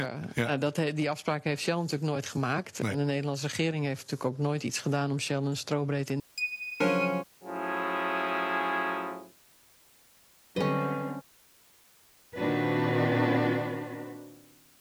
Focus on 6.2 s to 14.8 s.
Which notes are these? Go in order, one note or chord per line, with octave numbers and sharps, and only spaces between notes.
D#7
C#3 F3 F#3 C#4 D4 A#4
A2 F3 F#3 C#4 E4 G#4
D3 F#3 G3 C4 C#4 A4 B4 D#5
A#2 D#3 C4 D4 F#4 B4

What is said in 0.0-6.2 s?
Ja, ja. Uh, dat, die afspraken heeft Shell natuurlijk nooit gemaakt. Nee. En de Nederlandse regering heeft natuurlijk ook nooit iets gedaan om Shell een strobreed in